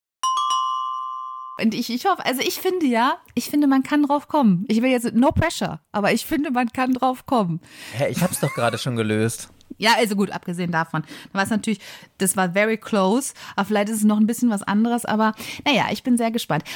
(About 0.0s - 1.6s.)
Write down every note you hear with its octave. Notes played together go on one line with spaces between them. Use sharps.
C6
D6
C6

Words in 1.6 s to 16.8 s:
Und ich, ich hoffe, also ich finde ja, ich finde, man kann drauf kommen. Ich will jetzt, no pressure, aber ich finde, man kann drauf kommen. Hä, ich hab's doch gerade schon gelöst. Ja, also gut, abgesehen davon. Da war es natürlich, das war very close, aber vielleicht ist es noch ein bisschen was anderes, aber naja, ich bin sehr gespannt.